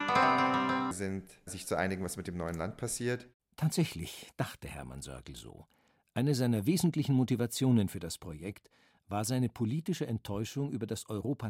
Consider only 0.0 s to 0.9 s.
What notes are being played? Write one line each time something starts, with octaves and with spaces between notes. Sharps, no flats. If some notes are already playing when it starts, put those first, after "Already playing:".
Already playing: G3 D4
B3
C4
C3
C4
G3
C4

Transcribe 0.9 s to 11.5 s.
sind, sich zu einigen, was mit dem neuen Land passiert. Tatsächlich dachte Hermann Sörgel so. Eine seiner wesentlichen Motivationen für das Projekt war seine politische Enttäuschung über das Europa